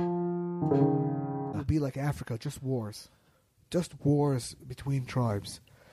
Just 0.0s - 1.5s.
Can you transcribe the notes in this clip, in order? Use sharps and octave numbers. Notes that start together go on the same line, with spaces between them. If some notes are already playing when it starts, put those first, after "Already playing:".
Already playing: F3
D#3
C#3
D#3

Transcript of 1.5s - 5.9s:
it would be like Africa, just wars, just wars between tribes.